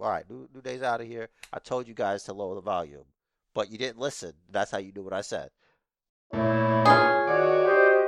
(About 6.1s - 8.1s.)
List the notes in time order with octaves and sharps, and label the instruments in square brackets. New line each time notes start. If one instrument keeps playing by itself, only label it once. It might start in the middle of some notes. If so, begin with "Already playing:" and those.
[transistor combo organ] A#2 A3 [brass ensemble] E4 [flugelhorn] C#5
[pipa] F4 G#4
[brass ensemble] D#3 C#5 [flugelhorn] F#4 [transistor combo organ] D5
[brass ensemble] F#4 C5 D#5 [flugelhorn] G4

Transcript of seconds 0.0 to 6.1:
All right, New, New Day's out of here. I told you guys to lower the volume, but you didn't listen. That's how you do what I said.